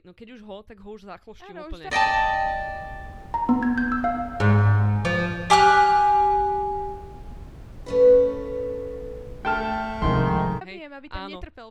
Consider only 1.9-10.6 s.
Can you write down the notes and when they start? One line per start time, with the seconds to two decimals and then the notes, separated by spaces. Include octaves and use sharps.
1.91 D5 D#5 G5 A5
3.34 A#5
3.49 B3
3.63 G#6
3.78 G6
3.92 E6
4.04 F5
4.40 G#2
5.05 F3
5.50 G4 G#5 F6 F#6
7.86 A3 C#4 B4
9.45 A3 G5 A5 F6
10.02 G#2 C3 D#3 F3 G5 C6